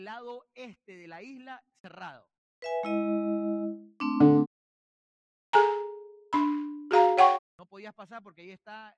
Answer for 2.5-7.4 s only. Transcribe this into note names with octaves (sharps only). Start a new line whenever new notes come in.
B4 E5 G#5
G#3 E4 D#5
A3 C4 D4
D3
G#4 A4 G#5 A#5
D4 B5
F#4 G#4 F5 A#5
C#5 F#5 G5 C#6